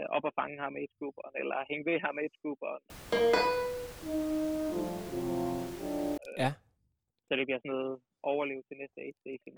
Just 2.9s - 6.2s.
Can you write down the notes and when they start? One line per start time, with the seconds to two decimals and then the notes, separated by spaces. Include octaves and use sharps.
3.12 A#3
3.33 B4
4.04 D#4
4.70 F3 G3 A3 F4
5.09 A2 C3 F3 F#3 F4
5.77 D3 F#3 D4 D#4 F4 G4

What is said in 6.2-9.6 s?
Øh, ja. Så det bliver sådan noget overleve til næste age station.